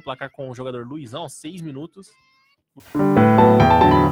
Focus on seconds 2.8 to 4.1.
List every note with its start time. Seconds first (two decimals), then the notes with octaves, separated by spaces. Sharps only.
2.95 D3 G3
3.16 A2 B4
3.38 F#3 B3 A5
3.60 E2 G5
3.70 A5
3.81 D3 F#3 A5
3.91 B5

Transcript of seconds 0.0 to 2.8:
o placar com o jogador Luizão aos 6 minutos. O